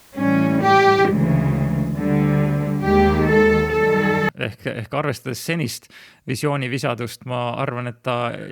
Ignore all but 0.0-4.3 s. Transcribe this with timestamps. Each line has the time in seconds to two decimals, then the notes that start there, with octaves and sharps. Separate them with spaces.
0.17 A2 E3 G3 C#4
0.62 G4
1.05 D2 C#3 E3 G#3
1.94 D2 D3 G3
2.83 D#2 D#3 G#3 G4
3.27 A4
3.72 F#2 D#3 G3 A4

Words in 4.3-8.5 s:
ehk, ehk arvestades senist visiooni visadust, ma arvan, et ta